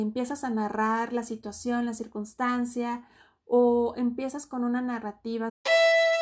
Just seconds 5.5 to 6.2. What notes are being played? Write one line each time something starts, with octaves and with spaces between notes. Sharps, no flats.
E5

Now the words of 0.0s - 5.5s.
empiezas a narrar la situación, la circunstancia o empiezas con una narrativa